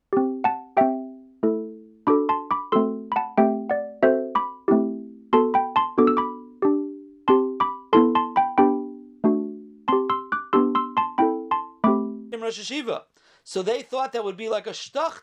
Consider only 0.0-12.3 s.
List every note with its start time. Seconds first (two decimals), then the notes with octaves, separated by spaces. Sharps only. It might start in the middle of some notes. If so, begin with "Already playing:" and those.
0.13 C4 G4
0.44 F#5 A5
0.77 C4 G4 E5 G5
1.43 A3 E4 A4
2.07 D4 F#4 A4 B5 D6
2.29 A5 C6
2.51 B5 D6
2.72 A3 C4 F#4 A4 C6 E6
3.12 B5
3.16 F#5 A5
3.38 A3 C4 G4 E5 G5
3.70 D5 F#5
4.03 C4 F#4 A4 C5 E5
4.35 B5 D6
4.68 A3 C4 E4 G4
5.33 B3 F#4 A4 A5 C6
5.54 G5 B5
5.76 A5 C6
5.98 B3 D4 F#4 A4 D6
6.07 E6
6.17 B5 D6
6.62 D4 G4
7.28 C4 G4 A5 C6
7.60 B5 D6
7.93 B3 E4 A4 A5 C6
8.15 A5 C6
8.36 G5 B5
8.58 B3 D4 G4 G5 B5
9.24 A3 D4 F#4
9.88 C4 G4 A5 C6
10.10 C6 E6
10.32 D6 F#6
10.53 B3 D4 G4 C6 E6
10.75 C6 E6
10.97 A5 C6
11.18 C4 E4 A4 G5 B5
11.51 A5 C6
11.84 A3 C4 G4 B5 D6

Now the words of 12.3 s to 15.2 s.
him Rosh Hashiva. So they thought that would be like a shtach